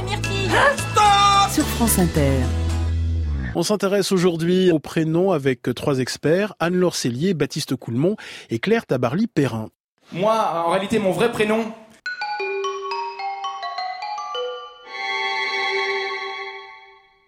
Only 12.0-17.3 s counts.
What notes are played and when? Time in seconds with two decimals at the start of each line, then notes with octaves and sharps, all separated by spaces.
12.06 F#6
12.21 G#5
12.40 G4
12.64 C#6
12.91 A#5
13.19 G5
13.44 C#6
13.63 F5
13.78 F#5
14.02 G#5
14.18 D6
14.35 B4
14.87 G4 A5 C#6 B6 C7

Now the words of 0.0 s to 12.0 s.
et Myrtille. Stop Sur France Inter. On s'intéresse aujourd'hui aux prénoms avec trois experts, Anne-Laure Cellier, Baptiste Coulmont et Claire Tabarly-Perrin. Moi, en réalité, mon vrai prénom,